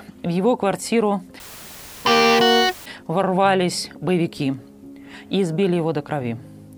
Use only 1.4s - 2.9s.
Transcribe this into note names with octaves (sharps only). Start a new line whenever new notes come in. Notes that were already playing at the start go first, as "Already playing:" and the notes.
D#2 A#3 G4
F#4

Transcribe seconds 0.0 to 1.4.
в его квартиру